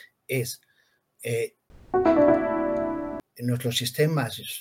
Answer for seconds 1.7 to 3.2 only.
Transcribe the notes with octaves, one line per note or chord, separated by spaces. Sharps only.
F#4
E4
D4
E4